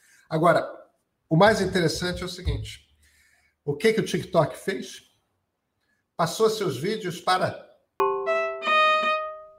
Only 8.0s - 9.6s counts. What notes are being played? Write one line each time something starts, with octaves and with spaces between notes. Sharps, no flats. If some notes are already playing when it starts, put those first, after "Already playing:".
Already playing: G4 C5 F#5 A5 C6
E5
D#5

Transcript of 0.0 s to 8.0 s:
Agora, o mais interessante é o seguinte: o que, que o TikTok fez? Passou seus vídeos para